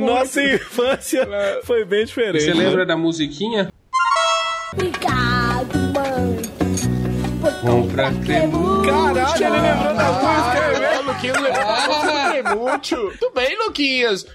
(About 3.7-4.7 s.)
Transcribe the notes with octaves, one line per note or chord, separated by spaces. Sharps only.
C6
F6
A#5
C#6
E5